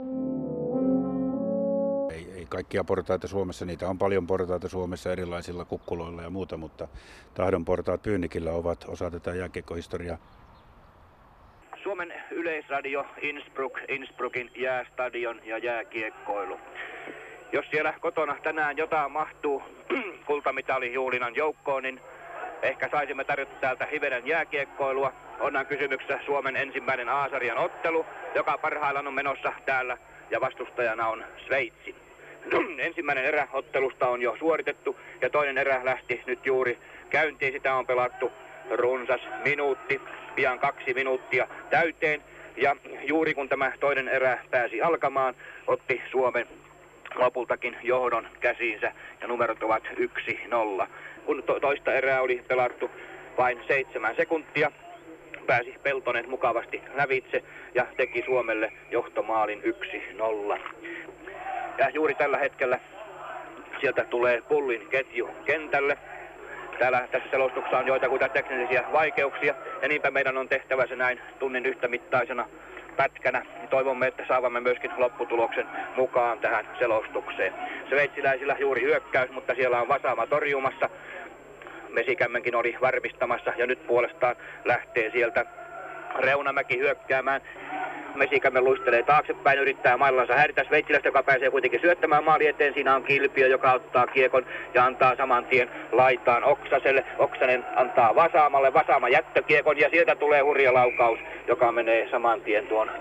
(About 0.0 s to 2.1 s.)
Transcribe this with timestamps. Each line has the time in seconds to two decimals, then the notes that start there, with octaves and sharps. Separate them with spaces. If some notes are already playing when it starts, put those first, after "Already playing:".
Already playing: C4
0.11 D#2 D3 F3 A3
0.41 B3
0.70 C#2 C#3 F#3 C4
1.00 C4
1.29 A2 F#3 A3 C#4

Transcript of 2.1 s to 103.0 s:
Ei, ei kaikkia portaita Suomessa, niitä on paljon portaita Suomessa erilaisilla kukkuloilla ja muuta, mutta tahdon portaat Pyynikillä ovat osa tätä jääkiekkohistoriaa. Suomen yleisradio Innsbruck, Innsbruckin jäästadion ja jääkiekkoilu. Jos siellä kotona tänään jotain mahtuu kultamitali juhlinan joukkoon, niin Ehkä saisimme tarjota täältä hivenen jääkiekkoilua. Onnan kysymyksessä Suomen ensimmäinen A-sarjan ottelu, joka parhaillaan on menossa täällä ja vastustajana on Sveitsi. Ensimmäinen erä ottelusta on jo suoritettu ja toinen erä lähti nyt juuri käyntiin. Sitä on pelattu runsas minuutti, pian kaksi minuuttia täyteen. Ja juuri kun tämä toinen erä pääsi alkamaan, otti Suomen lopultakin johdon käsiinsä ja numerot ovat 1-0 kun to- toista erää oli pelattu vain seitsemän sekuntia. Pääsi Peltonen mukavasti lävitse ja teki Suomelle johtomaalin 1-0. Ja juuri tällä hetkellä sieltä tulee pullin ketju kentälle. Täällä tässä selostuksessa on joitakuita teknisiä vaikeuksia ja niinpä meidän on tehtävä se näin tunnin yhtä mittaisena pätkänä. Toivomme, että saavamme myöskin lopputuloksen mukaan tähän selostukseen. Sveitsiläisillä juuri hyökkäys, mutta siellä on Vasama torjumassa. Mesikämmenkin oli varmistamassa ja nyt puolestaan lähtee sieltä Reunamäki hyökkäämään. Mesikämme luistelee taaksepäin, yrittää mailansa häiritä Sveitsilästä, joka pääsee kuitenkin syöttämään maali eteen. Siinä on Kilpiö, joka ottaa kiekon ja antaa saman tien laitaan Oksaselle. Oksanen antaa Vasaamalle, Vasaama jättökiekon ja sieltä tulee hurja laukaus, joka menee saman tien tuon